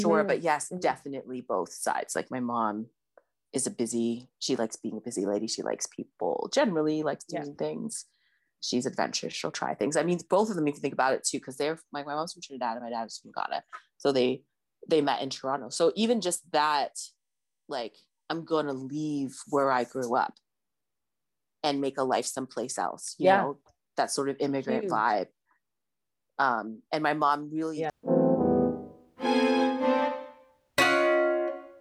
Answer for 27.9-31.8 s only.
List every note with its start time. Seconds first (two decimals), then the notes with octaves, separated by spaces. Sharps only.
28.06 E3 F#3 A3 B3 C4
28.37 E2 A2 D#3 G3 B3
29.20 B3 C4 F4 A4 C5 G#5
29.79 B3 C4 D4 C5
30.78 C#4 F4 D#5 F#5